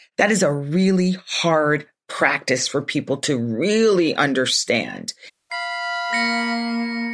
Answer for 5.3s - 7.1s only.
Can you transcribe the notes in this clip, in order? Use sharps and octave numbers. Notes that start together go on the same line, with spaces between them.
F5 B5 C7
A#3 A#6 C#7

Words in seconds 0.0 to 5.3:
That is a really hard practice for people to really understand